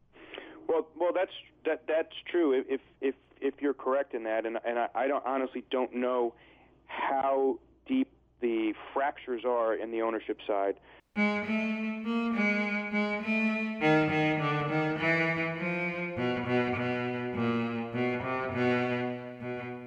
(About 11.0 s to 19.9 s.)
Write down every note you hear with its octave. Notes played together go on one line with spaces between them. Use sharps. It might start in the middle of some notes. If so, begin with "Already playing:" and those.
G#3
A3
A#3
G#3
G#3
A3
D#3
D#3
D3
D#3
E3
F3
B2
B2
B2
A#2
B2
C3
B2
B2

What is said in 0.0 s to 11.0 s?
Well, well, that's that that's true. If if if you're correct in that, and and I, I don't honestly don't know how deep the fractures are in the ownership side.